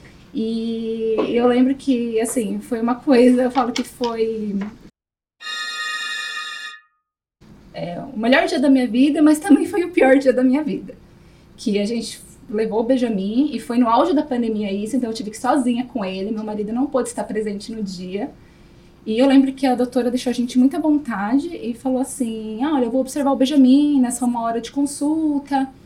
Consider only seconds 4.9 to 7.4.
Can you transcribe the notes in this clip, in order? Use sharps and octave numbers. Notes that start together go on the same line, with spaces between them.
D#6 F6 A6 A#6